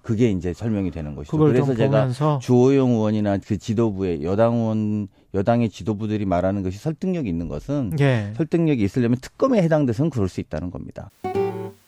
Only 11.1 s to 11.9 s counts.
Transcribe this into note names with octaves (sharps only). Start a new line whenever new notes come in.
F#4
A2 F#3 G4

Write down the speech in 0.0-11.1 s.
그게 이제 설명이 되는 것이죠. 그래서 좀 제가 주호영 의원이나 그 지도부의 여당 의원, 여당의 지도부들이 말하는 것이 설득력이 있는 것은 예. 설득력이 있으려면 특검에 해당돼서는 그럴 수 있다는 겁니다.